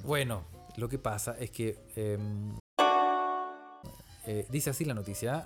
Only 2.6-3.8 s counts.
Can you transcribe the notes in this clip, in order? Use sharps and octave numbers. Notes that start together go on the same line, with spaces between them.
A3 D4 F#4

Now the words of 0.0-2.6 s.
Bueno, lo que pasa es que eh,